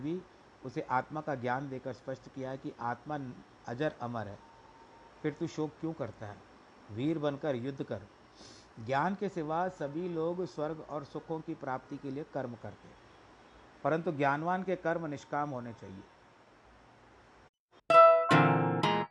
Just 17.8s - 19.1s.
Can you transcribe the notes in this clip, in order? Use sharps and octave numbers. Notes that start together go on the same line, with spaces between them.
B4 E5
A#2 D3 E3 A#3 C4
E2 A#2 G#3 A#5